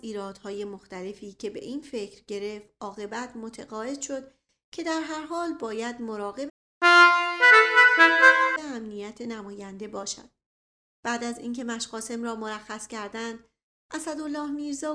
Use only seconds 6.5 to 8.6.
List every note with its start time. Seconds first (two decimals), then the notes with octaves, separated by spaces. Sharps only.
6.83 F4
7.42 B4
7.52 A4
7.76 B4
7.99 E4
8.22 C5